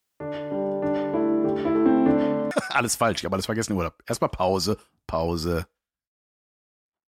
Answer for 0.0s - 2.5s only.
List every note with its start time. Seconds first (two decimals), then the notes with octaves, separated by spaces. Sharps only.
0.20 D3 D4
0.51 G3 D4
0.82 D3 D4
1.13 A3 E4
1.44 D3 G4
1.65 E4
1.75 A3
1.86 C4
2.06 D3 D4